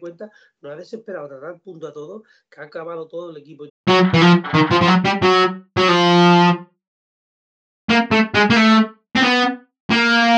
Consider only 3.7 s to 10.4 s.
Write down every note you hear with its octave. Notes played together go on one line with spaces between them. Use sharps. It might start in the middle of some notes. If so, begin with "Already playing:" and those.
F#3
E3
F3
D#3
F3
F3
F#3
G3
F#3
F#3
F3
A#3
A3
G#3
A#3
A3
C4
B3
A#3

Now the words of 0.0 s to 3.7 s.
cuenta, nos ha desesperado a dar punto a todo, que ha acabado todo el equipo y